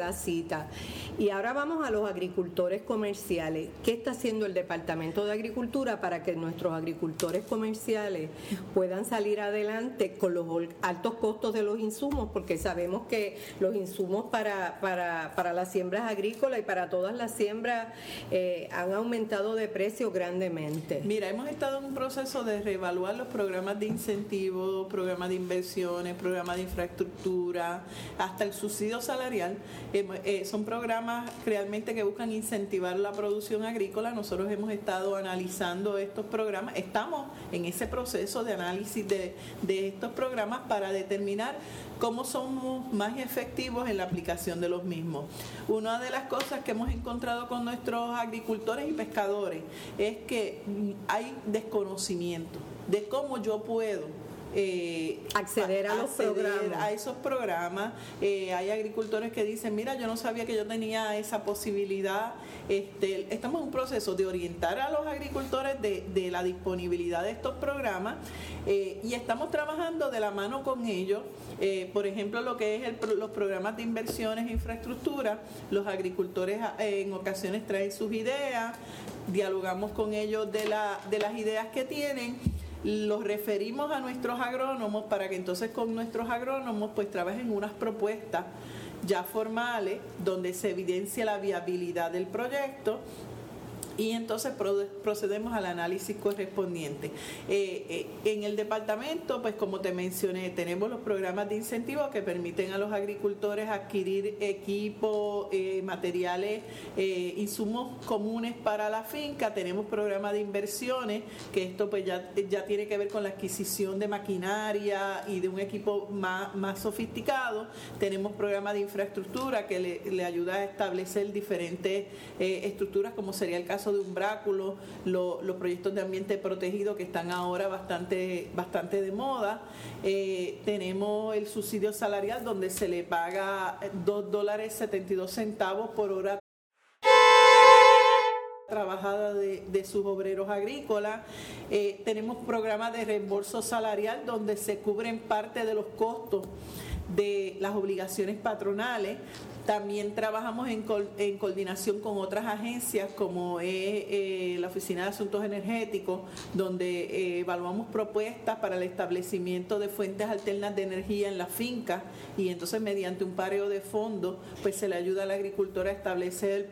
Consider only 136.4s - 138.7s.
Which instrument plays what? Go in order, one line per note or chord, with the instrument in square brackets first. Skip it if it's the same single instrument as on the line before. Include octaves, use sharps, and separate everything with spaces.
[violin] A4 B4 [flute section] C5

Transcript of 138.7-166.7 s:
trabajada de, sus obreros agrícolas. Eh, tenemos programas de reembolso salarial donde se cubren parte de los costos de las obligaciones patronales también trabajamos en, coordinación con otras agencias como es eh, la Oficina de Asuntos Energéticos, donde eh, evaluamos propuestas para el establecimiento de fuentes alternas de energía en la finca y entonces mediante un pareo de fondos pues se le ayuda al agricultor a establecer